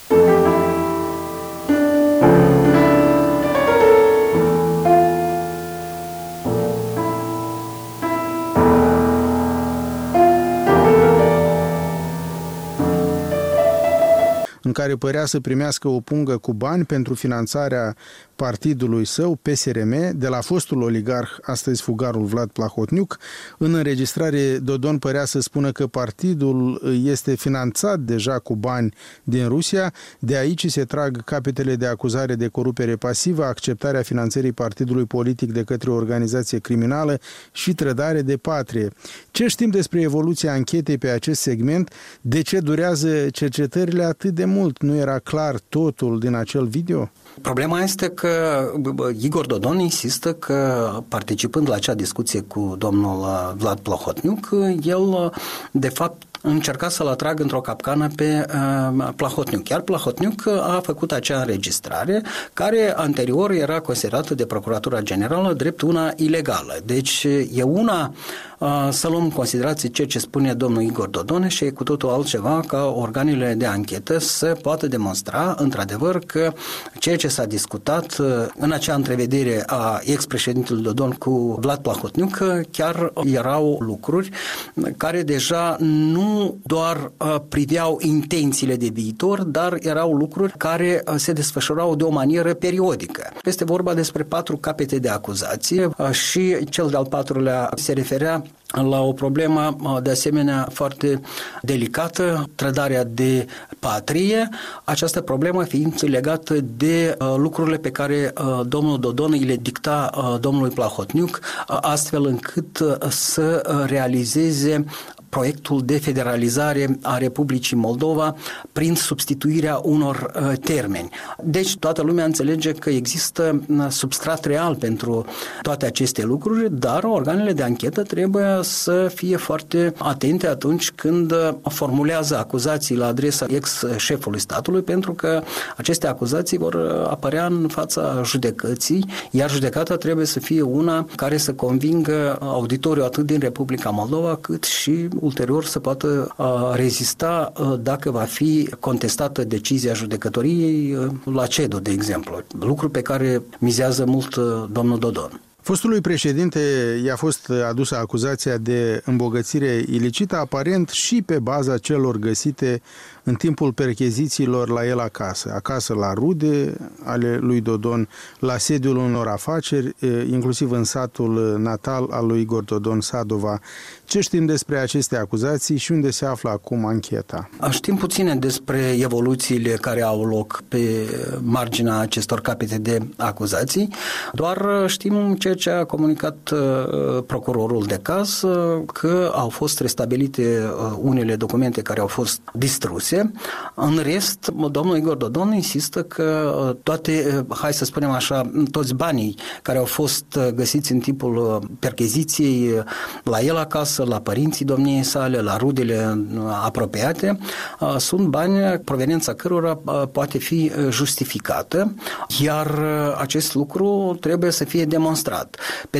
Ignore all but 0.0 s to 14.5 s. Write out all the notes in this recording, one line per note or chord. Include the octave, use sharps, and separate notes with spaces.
F2 E3 A3 A4
G4
E4
D4
C#2 C#3 F3 A3
D4
E4
D5
C#5
A#4
A4
E2 E3 A3
F4
A#1 A#2 A3
E4
E4
E1 E2 E3 A3
F4
F1 E2 E3 A#3 G4
A4
A#4
D5
F2 D3 A3
D5
D5
E5
E5
E5
E5